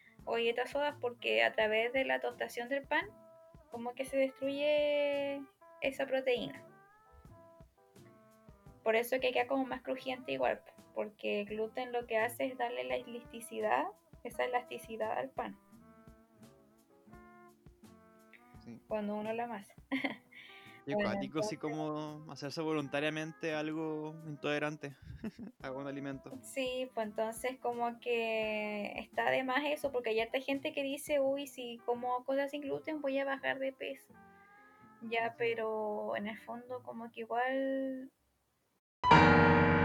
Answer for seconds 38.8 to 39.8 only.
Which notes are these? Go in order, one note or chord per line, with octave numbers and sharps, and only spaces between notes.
B5
F#1 E2 D#3 A#4 A#5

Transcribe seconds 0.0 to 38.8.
o galletas sodas, porque a través de la tostación del pan, como que se destruye esa proteína. Por eso que queda como más crujiente igual, porque el gluten lo que hace es darle la elasticidad, esa elasticidad al pan Sí. cuando uno la masa. Y Bueno, acuático, así como hacerse voluntariamente algo intolerante a un alimento. Sí, pues entonces como que está de más eso, porque hay harta gente que dice, uy, si como cosas sin gluten voy a bajar de peso. Ya, pero en el fondo como que igual